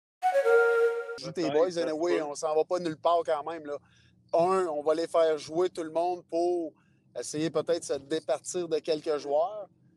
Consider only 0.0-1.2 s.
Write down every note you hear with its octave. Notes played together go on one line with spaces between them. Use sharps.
F#5
C#5
A#4